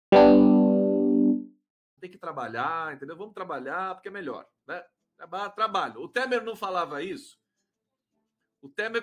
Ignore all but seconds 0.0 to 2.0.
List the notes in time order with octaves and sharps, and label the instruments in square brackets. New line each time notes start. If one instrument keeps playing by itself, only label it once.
[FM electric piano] G3 B3 D4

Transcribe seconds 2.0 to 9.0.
tem que trabalhar, entendeu? Vamos trabalhar porque é melhor, né? Trabalho. O Temer não falava isso. O Temer,